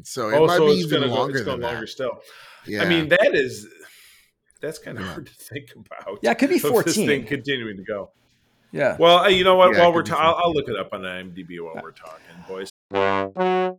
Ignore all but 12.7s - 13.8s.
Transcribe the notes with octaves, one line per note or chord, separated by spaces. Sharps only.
G2
F#3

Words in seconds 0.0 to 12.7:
So it oh might so be it's even gonna go, longer it's than longer that. still Yeah. i mean that is that's kind of Yeah. hard to think about Yeah, it could be of this 14. thing continuing to go. Yeah. Well, uh, you know what? Yeah, while we're be ta- fun. I'll, I'll look it up on IMDb while we're talking, boys.